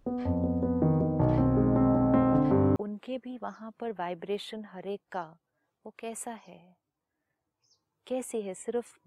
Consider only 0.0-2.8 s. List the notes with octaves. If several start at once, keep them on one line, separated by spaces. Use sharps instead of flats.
B3
F2
B3
B3
D#3
D#3
B1
C4
G#3
C4
C4
C4
D3
G2